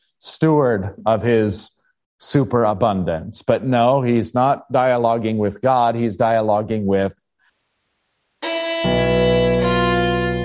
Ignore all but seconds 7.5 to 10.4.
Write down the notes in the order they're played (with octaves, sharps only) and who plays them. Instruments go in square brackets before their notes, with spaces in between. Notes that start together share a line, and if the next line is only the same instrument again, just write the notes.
[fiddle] E4
[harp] B1
[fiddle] F4